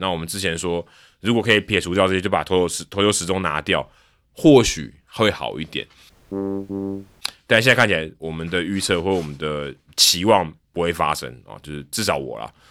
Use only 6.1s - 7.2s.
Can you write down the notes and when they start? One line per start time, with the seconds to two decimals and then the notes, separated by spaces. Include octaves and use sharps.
6.32 G2
6.70 G2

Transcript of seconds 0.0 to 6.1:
那我们之前说，如果可以撇除掉这些，就把投球时投球时钟拿掉，或许会好一点。